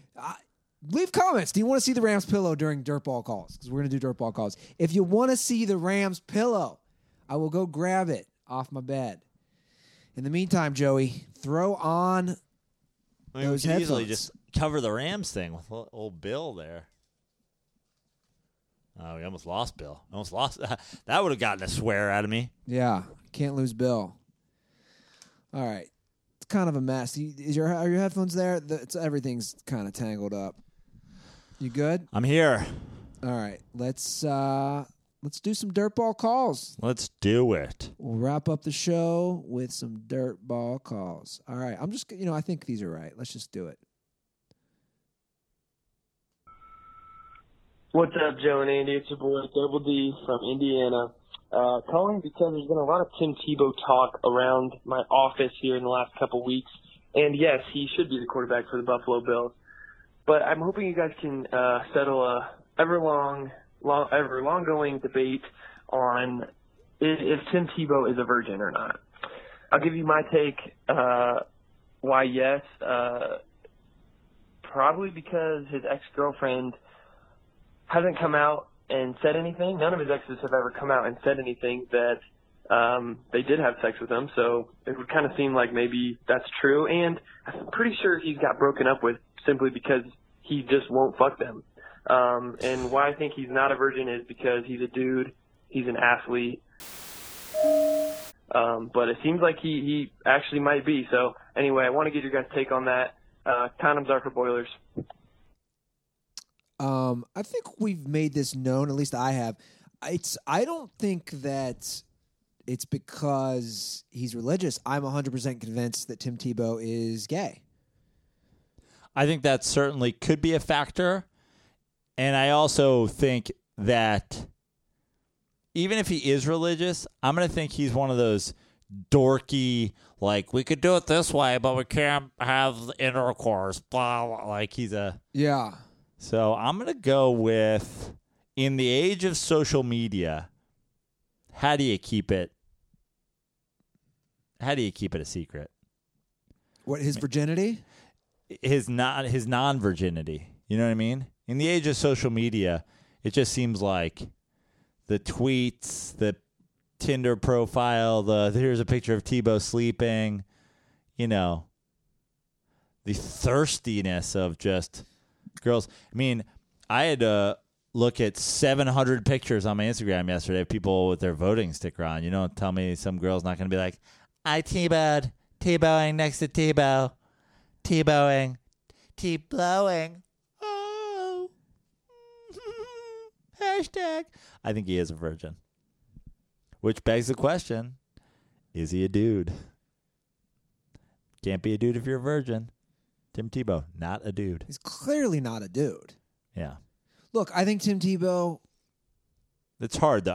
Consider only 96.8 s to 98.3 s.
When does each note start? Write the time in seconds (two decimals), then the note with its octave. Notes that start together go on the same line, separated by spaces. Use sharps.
97.54 D#5
97.59 E5
97.64 D4